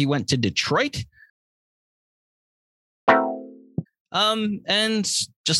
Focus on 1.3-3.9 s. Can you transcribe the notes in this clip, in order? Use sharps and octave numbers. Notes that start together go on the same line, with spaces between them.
A3 C4 E4 F#4 A#4 B4